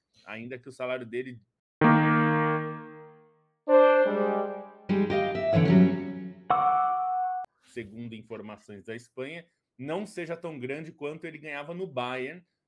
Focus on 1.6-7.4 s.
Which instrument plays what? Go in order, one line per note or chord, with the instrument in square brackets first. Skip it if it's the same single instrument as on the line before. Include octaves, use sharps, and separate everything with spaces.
[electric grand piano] D#3 A#3
[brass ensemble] D4 C5
G3 G#3
[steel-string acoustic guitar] G3 G#3 D#4 G4 G#4
G4 D#5 F5
E5
B2 D3 E3 C#5 F#5
F#3 G3 C#4
[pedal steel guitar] F#5 C#6 D6 E6